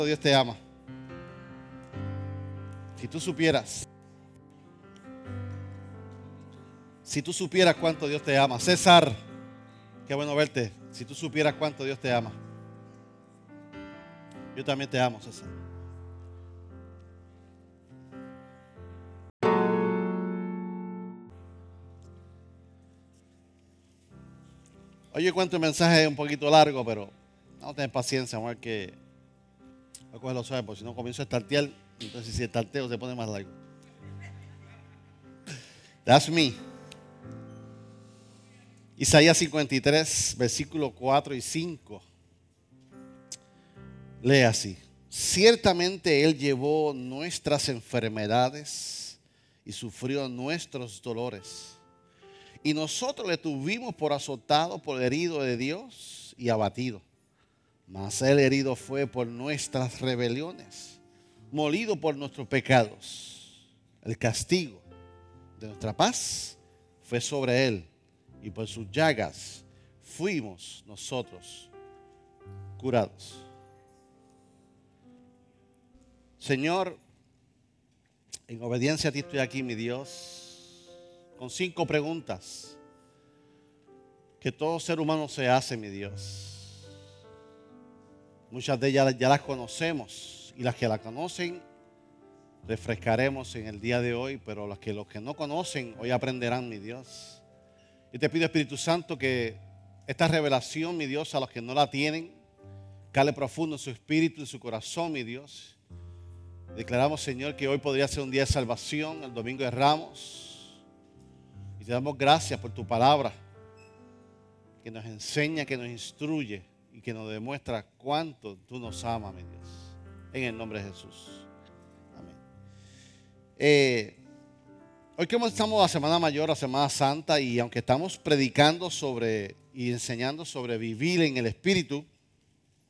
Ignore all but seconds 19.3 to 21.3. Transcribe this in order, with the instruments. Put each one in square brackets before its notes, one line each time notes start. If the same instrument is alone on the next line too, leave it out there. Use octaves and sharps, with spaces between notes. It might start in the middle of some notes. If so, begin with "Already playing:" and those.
[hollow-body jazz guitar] A#2 [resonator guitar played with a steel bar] F#3 G#3 [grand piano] A4